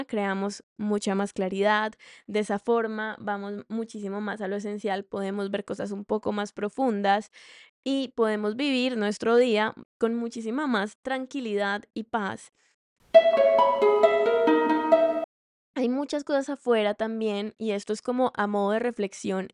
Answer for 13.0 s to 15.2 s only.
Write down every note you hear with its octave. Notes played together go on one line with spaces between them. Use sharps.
E5
C#5
B5
G#4
E5
A#4
D#4
D#4
E5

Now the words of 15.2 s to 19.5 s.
Hay muchas cosas afuera también y esto es como a modo de reflexión